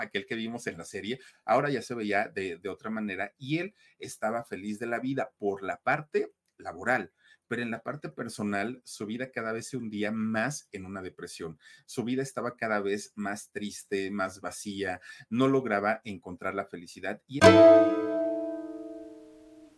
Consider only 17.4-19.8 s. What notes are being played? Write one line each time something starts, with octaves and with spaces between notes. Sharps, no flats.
D#4 E4 A4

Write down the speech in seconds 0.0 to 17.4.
Aquel que vimos en la serie, ahora ya se veía de, de otra manera y él estaba feliz de la vida por la parte laboral pero en la parte personal su vida cada vez se hundía más en una depresión. Su vida estaba cada vez más triste, más vacía, no lograba encontrar la felicidad y